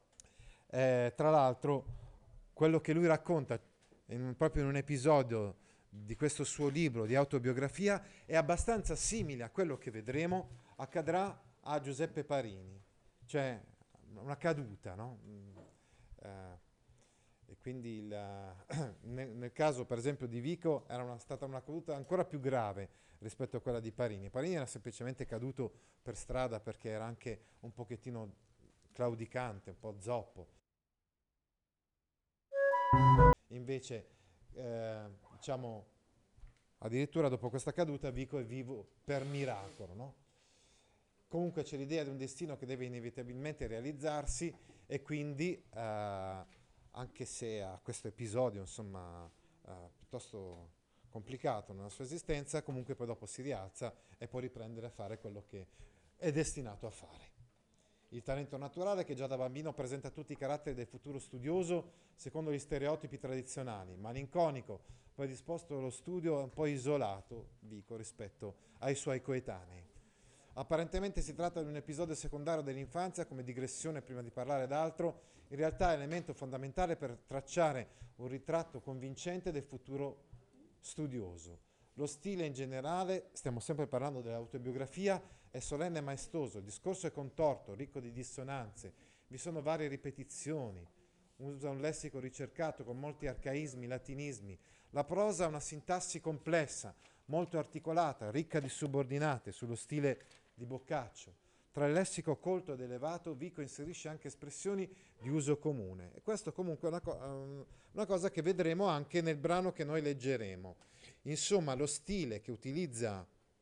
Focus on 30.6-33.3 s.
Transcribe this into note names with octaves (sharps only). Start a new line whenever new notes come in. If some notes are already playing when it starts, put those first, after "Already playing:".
C#5
B5
C3 B5
G#1 D#3 B4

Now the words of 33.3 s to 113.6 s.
Invece, eh, diciamo, Addirittura dopo questa caduta Vico è vivo per miracolo. No? Comunque c'è l'idea di un destino che deve inevitabilmente realizzarsi e quindi eh, anche se ha questo episodio, insomma, uh, piuttosto complicato nella sua esistenza, comunque poi dopo si rialza e può riprendere a fare quello che è destinato a fare. Il talento naturale che già da bambino presenta tutti i caratteri del futuro studioso secondo gli stereotipi tradizionali, malinconico, poi disposto allo studio un po' isolato, dico, rispetto ai suoi coetanei. Apparentemente si tratta di un episodio secondario dell'infanzia come digressione prima di parlare d'altro, in realtà è elemento fondamentale per tracciare un ritratto convincente del futuro studioso. Lo stile in generale, stiamo sempre parlando dell'autobiografia, è solenne e maestoso, il discorso è contorto, ricco di dissonanze, vi sono varie ripetizioni, usa un lessico ricercato con molti arcaismi, latinismi, la prosa ha una sintassi complessa, molto articolata, ricca di subordinate, sullo stile di Boccaccio. Tra il lessico colto ed elevato, Vico inserisce anche espressioni di uso comune. E questo comunque è una, co- una cosa che vedremo anche nel brano che noi leggeremo. Insomma, lo stile che utilizza